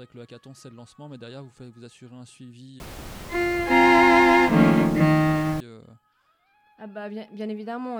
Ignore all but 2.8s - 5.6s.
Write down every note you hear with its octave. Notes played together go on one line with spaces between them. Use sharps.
F4
C4 F4 G#5 A#5
D#3 F3 A3 A#3 C#4 F4
D#3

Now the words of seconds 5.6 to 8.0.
euh, Ah bah bien, bien évidemment,